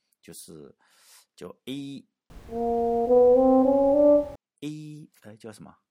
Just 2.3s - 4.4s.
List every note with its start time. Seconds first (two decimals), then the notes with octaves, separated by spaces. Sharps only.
2.52 A#3
3.08 B3
3.36 C4
3.64 C#4
3.93 D4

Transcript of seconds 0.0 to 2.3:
就是 叫 A